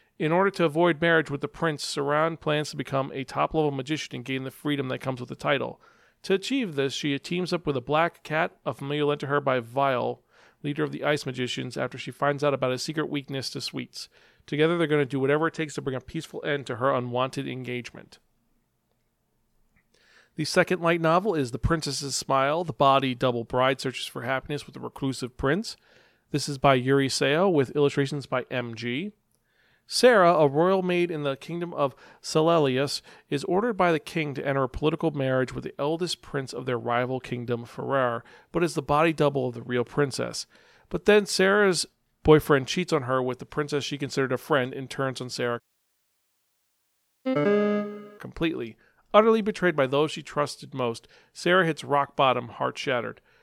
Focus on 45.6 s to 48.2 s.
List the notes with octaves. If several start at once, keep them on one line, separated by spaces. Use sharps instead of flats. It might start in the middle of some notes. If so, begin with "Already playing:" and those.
C4
D3
G#3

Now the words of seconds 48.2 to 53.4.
completely. Utterly betrayed by those she trusted most, Sarah hits rock bottom, heart shattered.